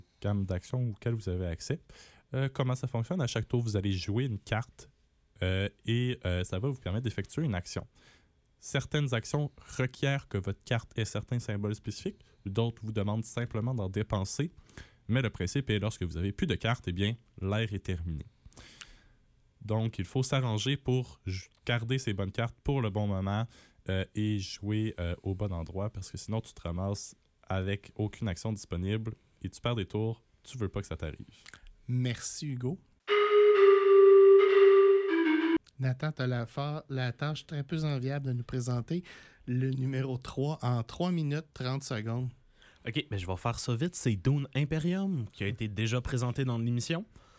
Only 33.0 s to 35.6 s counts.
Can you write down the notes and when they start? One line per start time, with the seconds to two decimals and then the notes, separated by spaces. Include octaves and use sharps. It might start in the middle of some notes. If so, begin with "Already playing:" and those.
33.09 G#4
33.55 G4
34.38 G#4
34.48 G4
35.09 E4
35.25 D#4
35.40 E4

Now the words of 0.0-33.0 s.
gamme d'actions auxquelles vous avez accès. Comment ça fonctionne? À chaque tour, vous allez jouer une carte et ça va vous permettre d'effectuer une action. Certaines actions requièrent que votre carte ait certains symboles spécifiques, d'autres vous demandent simplement d'en dépenser. Mais le principe est lorsque vous avez plus de cartes, eh bien, l'air est terminé. Donc, il faut s'arranger pour garder ces bonnes cartes pour le bon moment euh, et jouer euh, au bon endroit parce que sinon, tu te ramasses avec aucune action disponible et tu perds des tours. Tu veux pas que ça t'arrive. Merci Hugo.